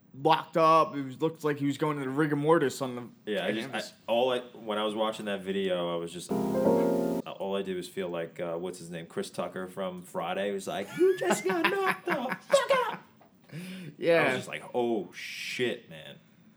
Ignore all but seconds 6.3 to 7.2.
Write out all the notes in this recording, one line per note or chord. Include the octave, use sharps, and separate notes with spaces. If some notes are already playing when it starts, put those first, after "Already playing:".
Already playing: C#2 C3 F3 G#3 A#4
C5
C3 F3 A#3 C#4 A#4